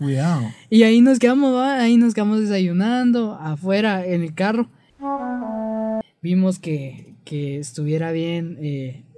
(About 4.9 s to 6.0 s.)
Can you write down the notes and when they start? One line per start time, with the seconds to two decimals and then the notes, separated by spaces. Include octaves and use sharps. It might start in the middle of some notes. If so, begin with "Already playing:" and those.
4.99 C#4
5.18 B3
5.37 B3
5.42 A3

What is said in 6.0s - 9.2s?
Vimos que, que estuviera bien, eh,